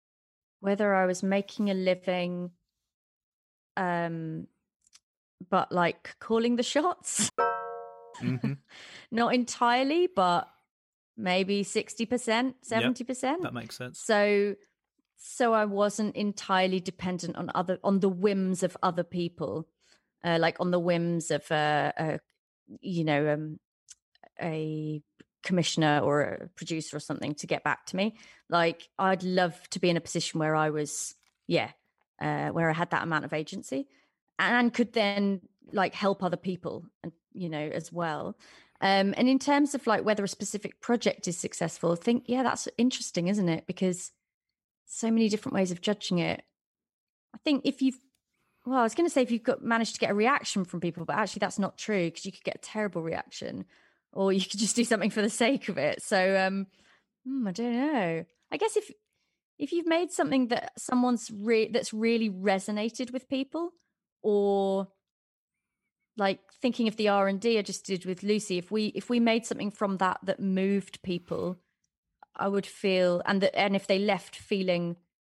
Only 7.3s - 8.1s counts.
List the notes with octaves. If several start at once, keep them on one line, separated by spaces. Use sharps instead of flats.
A#4 C#5 F5 A#5 C#6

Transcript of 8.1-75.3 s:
Mhm. Not entirely, but maybe 60%, 70%. that makes sense. so so i wasn't entirely dependent on other on the whims of other people uh, like on the whims of uh, uh you know um a commissioner or a producer or something to get back to me. Like i'd love to be in a position where i was yeah uh where i had that amount of agency and could then like help other people and you know as well. Um and in terms of like whether a specific project is successful i think yeah that's interesting isn't it? Because so many different ways of judging it. I think if you've well i was going to say if you've got managed to get a reaction from people but actually that's not true because you could get a terrible reaction or you could just do something for the sake of it. So um hmm, i don't know. I guess if if you've made something that someone's re- that's really resonated with people or like thinking of the r&d i just did with lucy if we if we made something from that that moved people i would feel and that and if they left feeling